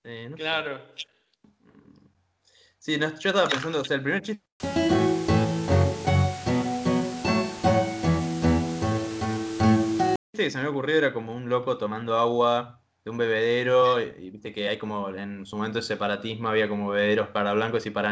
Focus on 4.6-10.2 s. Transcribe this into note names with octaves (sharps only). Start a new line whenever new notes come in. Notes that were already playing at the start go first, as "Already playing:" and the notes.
C#4
E4
A2 E3 A3 F#4
A2 E3 A3 A4
F#2 C#3 F#3
F#2 C#3 F#3 F#5
B2 F#3 B3
B2 F#3 B3
A2 F#3 A3 A5
A2 F#3 A3 F#5
E2 E3 B3
E2 E3 B3
A2 A3 A4
A2 A3
A2 A3
A2 F#4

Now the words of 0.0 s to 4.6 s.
claro. Sí, yo estaba pensando, o sea, el primer chiste